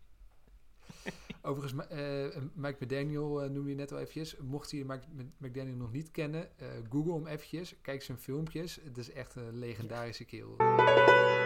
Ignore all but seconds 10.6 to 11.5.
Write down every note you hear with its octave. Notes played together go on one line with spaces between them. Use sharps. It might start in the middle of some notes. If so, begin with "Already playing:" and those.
Already playing: B2 G3 A4
B4
C#5
B4
B4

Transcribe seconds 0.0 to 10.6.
Overigens, eh, Mike McDaniel eh, noemde je net al eventjes. Mocht je Mike Mc- McDaniel nog niet kennen, eh, google hem eventjes. Kijk zijn filmpjes. Het is echt een legendarische kerel.